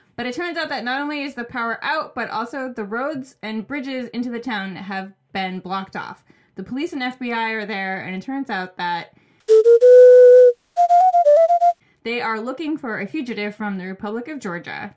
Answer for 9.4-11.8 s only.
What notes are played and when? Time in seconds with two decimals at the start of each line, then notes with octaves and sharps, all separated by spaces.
9.49 A4
9.65 A#4
9.81 B4
10.77 F5
10.89 F5
11.01 F#5
11.13 F5
11.25 D5
11.37 E5
11.49 F5
11.61 F5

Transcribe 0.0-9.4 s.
But it turns out that not only is the power out, but also the roads and bridges into the town have been blocked off. The police and FBI are there, and it turns out that